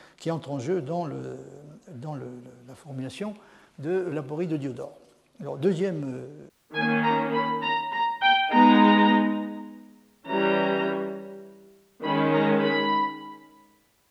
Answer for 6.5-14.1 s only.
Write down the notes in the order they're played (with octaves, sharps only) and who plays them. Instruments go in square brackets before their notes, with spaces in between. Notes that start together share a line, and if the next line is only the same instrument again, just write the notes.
[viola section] D#3 A#3 C#4 G#5
A#5
B5
A#5
A#5
G5
G#3 B3 D#4 A#5
E3 G3 C#4 A#5
D#3 G#3 C#4 B5
A#5
B5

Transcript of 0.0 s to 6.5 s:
qui entrent en jeu dans, le, dans la formulation de l'aporie de Diodore. Alors, deuxième, euh,